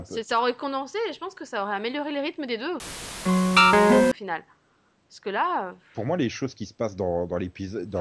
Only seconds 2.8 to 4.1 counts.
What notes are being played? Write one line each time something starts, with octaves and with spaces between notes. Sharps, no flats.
F#3 C6
A#5 D6 E6 F6
G#3
B3 C5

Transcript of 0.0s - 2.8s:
Ça aurait condensé et je pense que ça aurait amélioré les rythmes des deux au